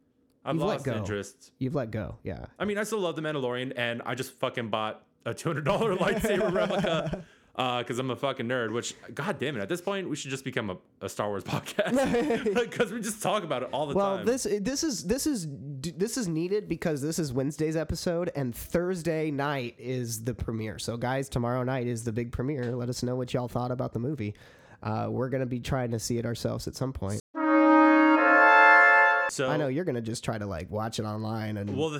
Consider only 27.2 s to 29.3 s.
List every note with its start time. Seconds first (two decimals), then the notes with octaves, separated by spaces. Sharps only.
27.37 C#4 D#4
28.17 A4 C5 C#5 F5 A5